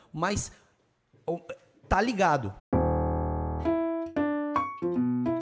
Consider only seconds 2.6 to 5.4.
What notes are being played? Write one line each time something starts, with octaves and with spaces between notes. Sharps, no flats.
D#1
E4
D4
C#6
F3
B2
E4